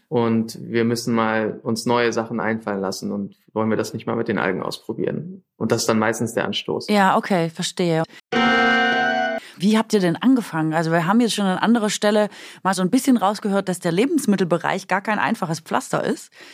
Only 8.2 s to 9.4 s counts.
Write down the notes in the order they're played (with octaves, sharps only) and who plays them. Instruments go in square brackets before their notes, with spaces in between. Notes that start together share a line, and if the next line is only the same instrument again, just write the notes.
[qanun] A#3 A#4 [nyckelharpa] C4 [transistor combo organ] F#5
[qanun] E5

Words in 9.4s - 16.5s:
Wie habt ihr denn angefangen? Also wir haben jetzt schon an anderer Stelle mal so ein bisschen rausgehört, dass der Lebensmittelbereich gar kein einfaches Pflaster ist.